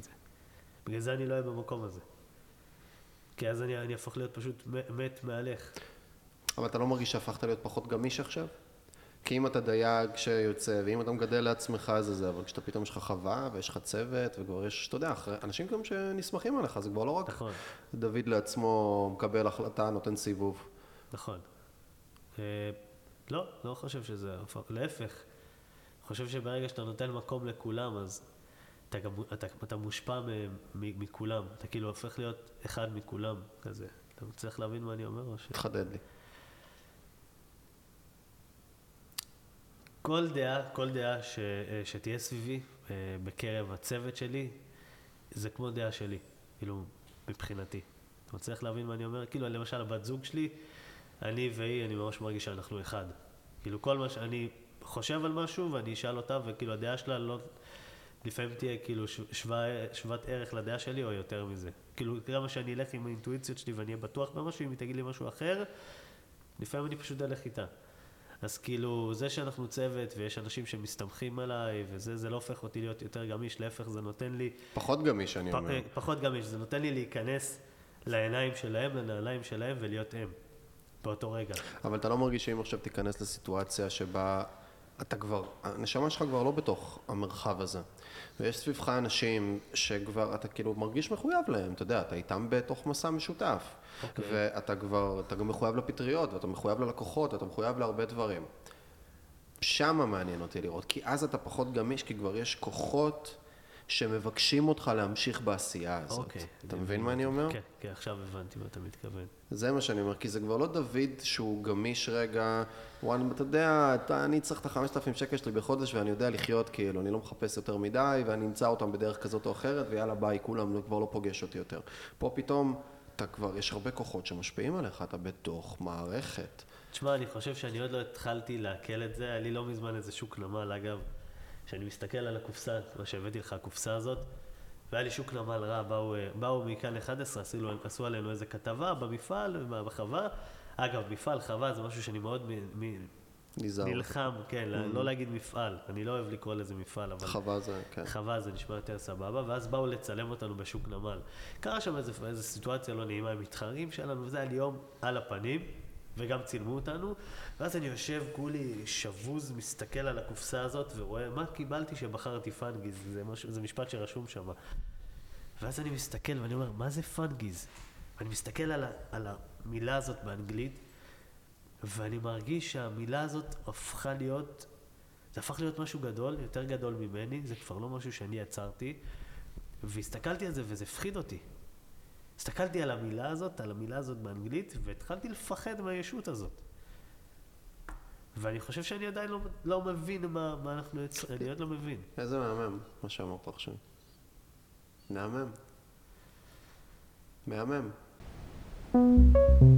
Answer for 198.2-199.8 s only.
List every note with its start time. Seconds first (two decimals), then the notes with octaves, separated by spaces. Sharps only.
198.94 B3
199.17 C2
199.35 C#5
199.48 C2
199.61 C3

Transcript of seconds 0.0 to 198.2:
זה. בגלל זה אני לא אהיה במקום הזה. כי אז אני, אני אהפוך להיות פשוט מת מהלך. אבל אתה לא מרגיש שהפכת להיות פחות גמיש עכשיו? כי אם אתה דייג שיוצא, ואם אתה מגדל לעצמך זה זה, אבל כשאתה פתאום יש לך חווה, ויש לך צוות, וכבר יש, אתה יודע, אנשים גם שנסמכים עליך, זה כבר לא רק נכון. דוד לעצמו מקבל החלטה, נותן סיבוב. נכון. אה, לא, לא חושב שזה, הפך- להפך. חושב שברגע שאתה נותן מקום לכולם, אז אתה, גם, אתה, אתה מושפע מ, מ, מכולם. אתה כאילו הופך להיות אחד מכולם, כזה. אתה צריך להבין מה אני אומר? או ש... תחדד לי. כל דעה, כל דעה ש, אה, שתהיה סביבי, אה, בקרב הצוות שלי, זה כמו דעה שלי, כאילו, מבחינתי. אתה מצליח להבין מה אני אומר? כאילו, למשל, הבת זוג שלי, אני והיא, אני ממש מרגיש שאנחנו אחד. כאילו, כל מה שאני חושב על משהו, ואני אשאל אותה, וכאילו, הדעה שלה לא... לפעמים תהיה כאילו שווה, שוות ערך לדעה שלי, או יותר מזה. כאילו, כמה שאני אלך עם האינטואיציות שלי ואני אהיה בטוח במשהו, אם היא תגיד לי משהו אחר, לפעמים אני פשוט אלך איתה. אז כאילו, זה שאנחנו צוות ויש אנשים שמסתמכים עליי, וזה, זה לא הופך אותי להיות יותר גמיש, להפך, זה נותן לי, פחות גמיש, אני פ, אומר. אה, פחות גמיש, זה נותן לי להיכנס לעיניים שלהם, לנעליים שלהם, ולהיות הם, באותו רגע. אבל אתה לא מרגיש שאם עכשיו תיכנס לסיטואציה שבה אתה כבר, הנשמה שלך כבר לא בתוך המרחב הזה. ויש סביבך אנשים שכבר, אתה כאילו מרגיש מחויב להם, אתה יודע, אתה איתם בתוך מסע משותף. אוקיי. ואתה כבר, אתה גם מחויב לפטריות, ואתה מחויב ללקוחות, ואתה מחויב להרבה דברים. שמה מעניין אותי לראות, כי אז אתה פחות גמיש, כי כבר יש כוחות שמבקשים אותך להמשיך בעשייה הזאת. אוקיי. אתה מבין מה אני אומר? כן, כן, עכשיו הבנתי מה אתה מתכוון. זה מה שאני אומר, כי זה כבר לא דוד שהוא גמיש רגע, וואי, אתה יודע, אתה, אני צריך את החמשת אלפים שקל שלי בחודש ואני יודע לחיות, כאילו, אני לא מחפש יותר מדי, ואני אמצא אותם בדרך כזאת או אחרת, ויאללה ביי, כולם לא, כבר לא פוגש אותי יותר. פה פתאום, אתה כבר, יש הרבה כוחות שמשפיעים עליך, אתה בתוך מערכת. תשמע, אני חושב שאני עוד לא התחלתי לעכל את זה. היה לי לא מזמן איזה שוק נמל, אגב, כשאני מסתכל על הקופסה, מה שהבאתי לך, הקופסה הזאת, והיה לי שוק נמל רע, באו, באו מכאן 11, עשו, עשו עלינו איזה כתבה במפעל, בחווה. אגב, מפעל, חווה, זה משהו שאני מאוד מ, מ, נזהר. נלחם, כן, mm-hmm. לא להגיד מפעל. אני לא אוהב לקרוא לזה מפעל, אבל... חווה זה, כן. חווה זה נשמע יותר סבבה, ואז באו לצלם אותנו בשוק נמל. קרה שם איזה סיטואציה לא נעימה עם מתחרים שלנו, וזה היה לי יום על הפנים, וגם צילמו אותנו, ואז אני יושב כולי שבוז, מסתכל על הקופסה הזאת, ורואה מה קיבלתי שבחרתי פאנגיז, זה, משהו, זה משפט שרשום שם. ואז אני מסתכל ואני אומר, מה זה פאנגיז? ואני מסתכל על, ה, על המילה הזאת באנגלית, ואני מרגיש שהמילה הזאת הפכה להיות, זה הפך להיות משהו גדול, יותר גדול ממני, זה כבר לא משהו שאני יצרתי, והסתכלתי על זה וזה הפחיד אותי. הסתכלתי על המילה הזאת, על המילה הזאת באנגלית, והתחלתי לפחד מהישות הזאת. ואני חושב שאני עדיין לא, לא מבין מה, מה אנחנו יוצרים, אני עוד לא מבין. איזה מהמם, מה שאמרת עכשיו. מהמם. מהמם.